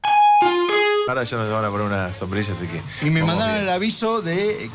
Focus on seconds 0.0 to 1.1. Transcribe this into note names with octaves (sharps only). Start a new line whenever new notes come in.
G#5
F4
G#4